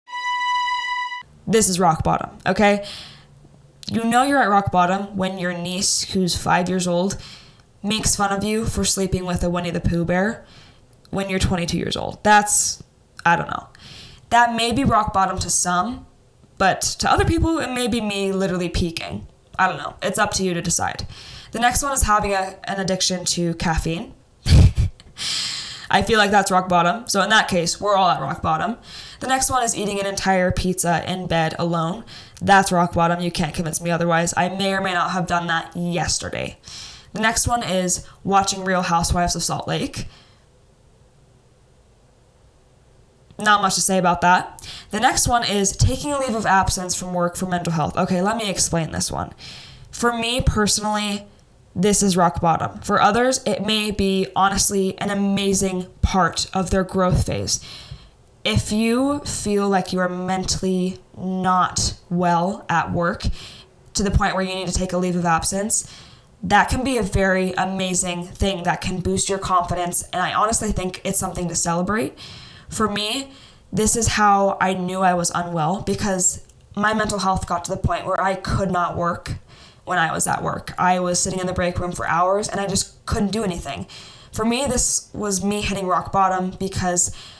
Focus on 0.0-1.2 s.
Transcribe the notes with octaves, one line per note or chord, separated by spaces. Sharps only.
B5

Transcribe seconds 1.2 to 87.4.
This is rock bottom, okay? You know you're at rock bottom when your niece, who's five years old, makes fun of you for sleeping with a Winnie the Pooh bear when you're 22 years old. That's, I don't know. That may be rock bottom to some, but to other people, it may be me literally peaking. I don't know. It's up to you to decide. The next one is having a, an addiction to caffeine. I feel like that's rock bottom. So in that case, we're all at rock bottom. The next one is eating an entire pizza in bed alone. That's rock bottom. You can't convince me otherwise. I may or may not have done that yesterday. The next one is watching Real Housewives of Salt Lake. Not much to say about that. The next one is taking a leave of absence from work for mental health. Okay, let me explain this one. For me personally, this is rock bottom. For others, it may be honestly an amazing part of their growth phase. If you feel like you are mentally not well at work to the point where you need to take a leave of absence, that can be a very amazing thing that can boost your confidence. And I honestly think it's something to celebrate for me, this is how I knew I was unwell because my mental health got to the point where I could not work when I was at work. I was sitting in the break room for hours and I just couldn't do anything. For me, this was me hitting rock bottom because